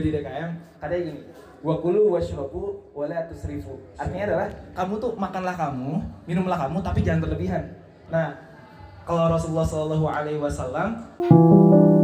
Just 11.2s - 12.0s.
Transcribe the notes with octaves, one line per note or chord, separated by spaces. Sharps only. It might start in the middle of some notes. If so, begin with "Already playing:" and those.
Already playing: F4
E3
G3
D4